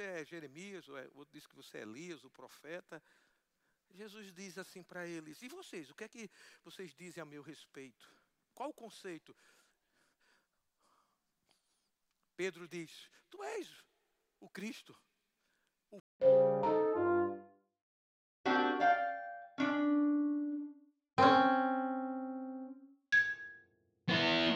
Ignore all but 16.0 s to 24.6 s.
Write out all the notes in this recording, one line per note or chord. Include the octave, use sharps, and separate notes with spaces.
C#3 G3 C5
D#4 A4 A#5
G2 F4
A#3 C4 D4 F#4 G4
D5 F5 G5
C#4 D4
C4 C#4
G#6
B3 E4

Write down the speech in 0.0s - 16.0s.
é Jeremias, ou é, outro diz que você é Elias, o profeta. Jesus diz assim para eles: E vocês, o que é que vocês dizem a meu respeito? Qual o conceito? Pedro diz: Tu és o Cristo, o